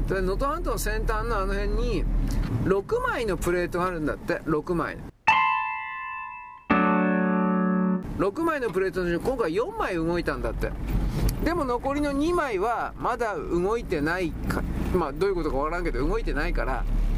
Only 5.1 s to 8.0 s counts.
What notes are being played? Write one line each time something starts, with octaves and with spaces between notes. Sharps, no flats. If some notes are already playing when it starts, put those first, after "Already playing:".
A5 B5 C6
F#3 A3 D4